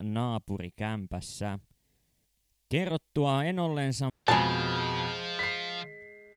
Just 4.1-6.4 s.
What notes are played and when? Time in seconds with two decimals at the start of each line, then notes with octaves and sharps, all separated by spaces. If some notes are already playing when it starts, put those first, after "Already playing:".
4.28 F2 B2 F3 G#3 A5
5.39 B6 C7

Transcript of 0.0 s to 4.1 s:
naapurikämpässä. Kerrottua Enollensa,